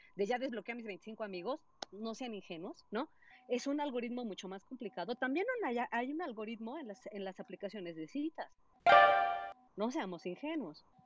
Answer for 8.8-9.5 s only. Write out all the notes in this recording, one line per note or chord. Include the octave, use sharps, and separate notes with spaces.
D5 F5 G5